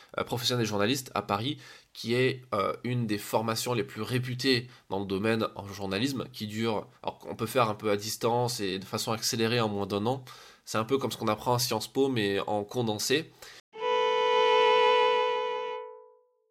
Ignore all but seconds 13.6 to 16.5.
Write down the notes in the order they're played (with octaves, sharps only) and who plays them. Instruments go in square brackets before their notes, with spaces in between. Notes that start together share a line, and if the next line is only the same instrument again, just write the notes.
[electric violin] A4 B4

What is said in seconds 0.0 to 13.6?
euh, professionnels des journalistes à Paris, qui est euh, une des formations les plus réputées dans le domaine en journalisme, qui dure, alors qu'on peut faire un peu à distance et de façon accélérée en moins d'un an. C'est un peu comme ce qu'on apprend à Sciences Po, mais en condensé.